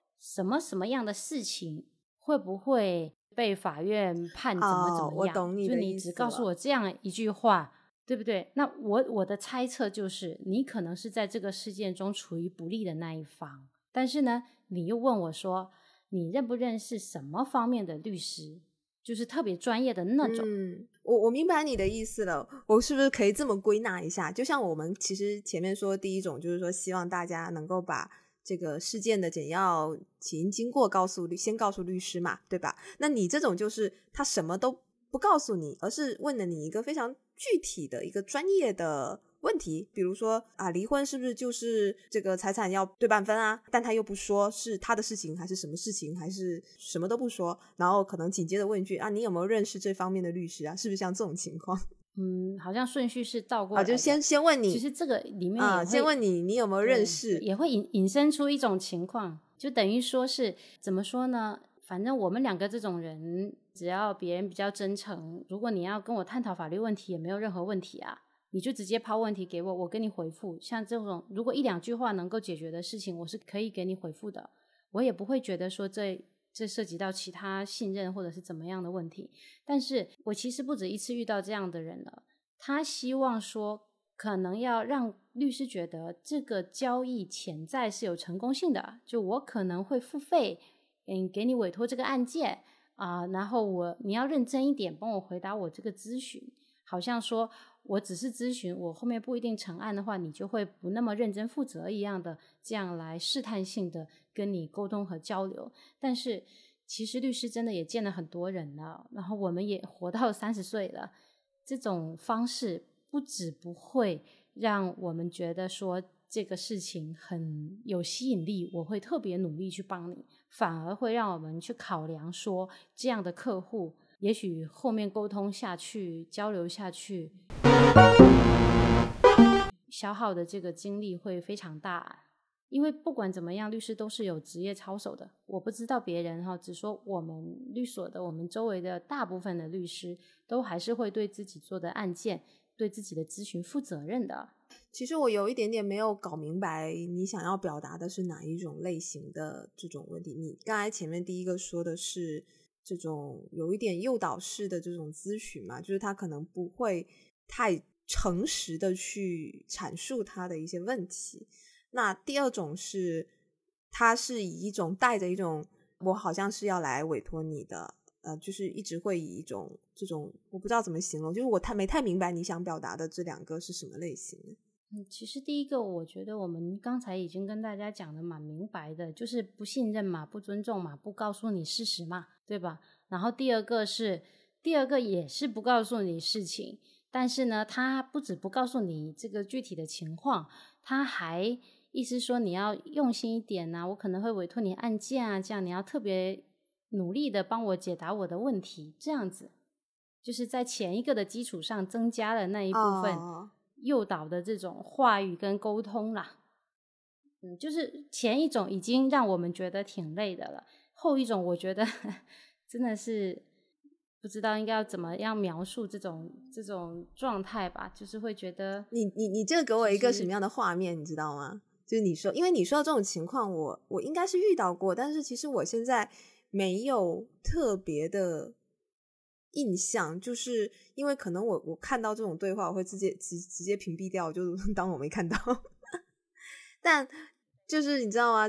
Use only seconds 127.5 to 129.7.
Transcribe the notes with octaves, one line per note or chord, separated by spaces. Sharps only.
C#3 B3 A#4
A2 A#4 C#5 F#5 F6
A1 A#2 F#3 C4 G4
G4 G#4 B4
A#3 G4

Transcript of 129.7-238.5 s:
消耗的这个精力会非常大。因为不管怎么样，律师都是有职业操守的。我不知道别人哈，只说我们律所的，我们周围的大部分的律师都还是会对自己做的案件、对自己的咨询负责任的。其实我有一点点没有搞明白，你想要表达的是哪一种类型的这种问题？你刚才前面第一个说的是。这种有一点诱导式的这种咨询嘛，就是他可能不会太诚实的去阐述他的一些问题。那第二种是，他是以一种带着一种我好像是要来委托你的，呃，就是一直会以一种这种我不知道怎么形容，就是我太没太明白你想表达的这两个是什么类型。嗯，其实第一个，我觉得我们刚才已经跟大家讲的蛮明白的，就是不信任嘛，不尊重嘛，不告诉你事实嘛，对吧？然后第二个是，第二个也是不告诉你事情，但是呢，他不止不告诉你这个具体的情况，他还意思说你要用心一点呐，我可能会委托你案件啊，这样你要特别努力的帮我解答我的问题，这样子就是在前一个的基础上增加了那一部分。诱导的这种话语跟沟通啦，嗯，就是前一种已经让我们觉得挺累的了，后一种我觉得真的是不知道应该要怎么样描述这种这种状态吧，就是会觉得你你你这个给我一个什么样的画面，你知道吗？就是你说，因为你说到这种情况，我我应该是遇到过，但是其实我现在没有特别的。印象就是因为可能我我看到这种对话，我会直接直直接屏蔽掉，就当我没看到。但就是你知道吗？